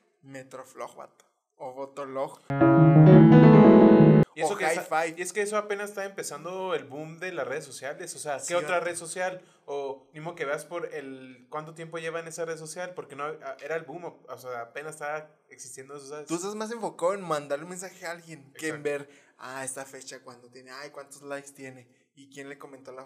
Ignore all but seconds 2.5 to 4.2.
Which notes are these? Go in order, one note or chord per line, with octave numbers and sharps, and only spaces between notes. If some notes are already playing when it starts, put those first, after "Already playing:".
Already playing: C#3
C#3 E4
D#3
D#3
F#3
E3 A3
D#3 B3
A3 E4
G#3
F#3 E4
E4
D#3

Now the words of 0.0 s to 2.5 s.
Metroflog, vato. O Fotolog.